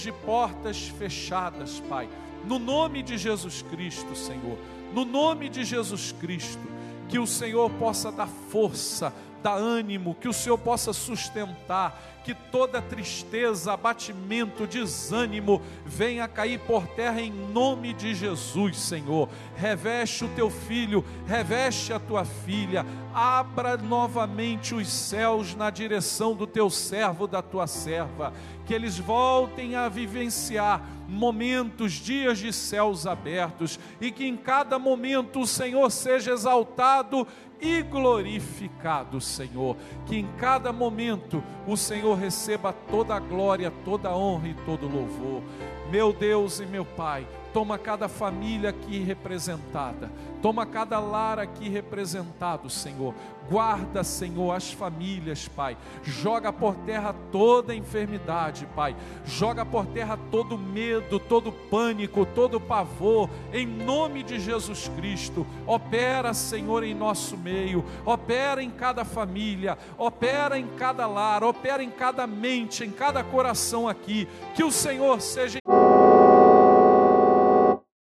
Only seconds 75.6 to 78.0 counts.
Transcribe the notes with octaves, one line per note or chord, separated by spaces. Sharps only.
F2 A2 G#3 B3 F#4 G4